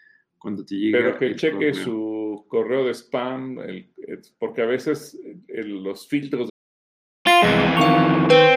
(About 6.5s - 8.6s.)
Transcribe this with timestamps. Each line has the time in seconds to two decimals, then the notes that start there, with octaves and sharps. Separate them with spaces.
7.27 F4 A6 C7
7.42 C2 F2 E3 G#3
7.77 D#3 F5 C#6 F7
8.30 C4 B4 G5